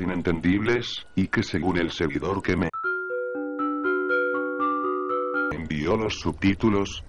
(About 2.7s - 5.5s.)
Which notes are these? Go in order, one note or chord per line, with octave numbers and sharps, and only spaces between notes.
E6
F#4 F6
B4
D4
D4 E6
F#4 F6
B4 F6
D4 C#6
D4 D6
F#4 D#6
B4 E6
D4 F6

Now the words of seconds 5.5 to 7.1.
envió los subtítulos,